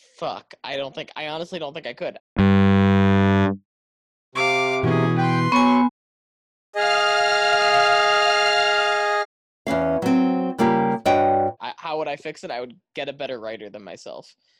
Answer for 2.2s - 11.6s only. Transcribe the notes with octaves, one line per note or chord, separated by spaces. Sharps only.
G2
C3 F5 D6
B2 E3 C#4 G#4
B4 G5 C6
F#3 B3 G#5 C#6
G#4 D#5 F5 F6
E2 C#3 C#4 F5
F#3 C4
C#3 G3 A#3 F4 G4
G2 D4 F#4 C#5 D#5 G5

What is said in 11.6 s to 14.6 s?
I, how would I fix it? I would get a better writer than myself.